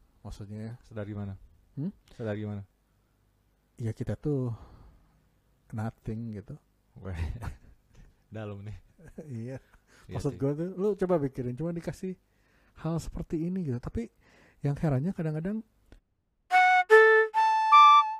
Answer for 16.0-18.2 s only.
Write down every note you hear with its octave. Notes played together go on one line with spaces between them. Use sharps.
F#5
A4
A5
D6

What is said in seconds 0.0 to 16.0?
maksudnya Sadar gimana? Hmm? Sadar gimana? ya kita tuh nothing gitu. Dalam nih. iya Iya maksud gue tuh lu coba pikirin cuma dikasih hal seperti ini gitu tapi yang herannya kadang-kadang